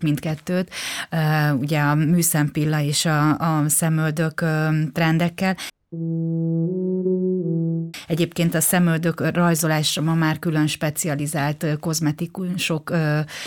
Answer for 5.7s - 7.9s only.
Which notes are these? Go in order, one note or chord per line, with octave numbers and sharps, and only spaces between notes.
E3
F#3
F#3
E3